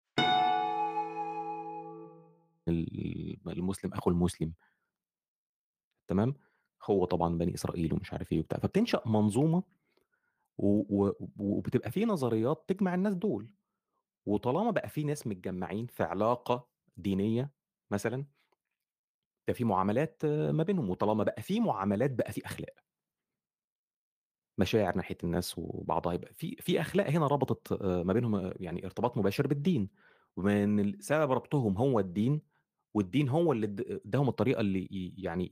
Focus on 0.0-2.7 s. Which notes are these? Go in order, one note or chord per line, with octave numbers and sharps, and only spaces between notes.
E3 A4 F#5 G#5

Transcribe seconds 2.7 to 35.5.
ال المسلم أخو المسلم. تمام، هو طبعا بني إسرائيل ومش عارف إيه وبتاع. فبتنشأ منظومة. وبتبقى في نظريات تجمع الناس دول. وطالما بقى في ناس متجمعين في علاقة دينية مثلا ده في معاملات ما بينهم. وطالما بقى في معاملات بقى في أخلاق. مشاعر ناحية الناس وبعضها يبقى في في أخلاق هنا ربطت ما بينهم يعني ارتباط مباشر بالدين. ومن سبب ربطهم هو الدين والدين هو اللي اداهم الطريقة اللي يعني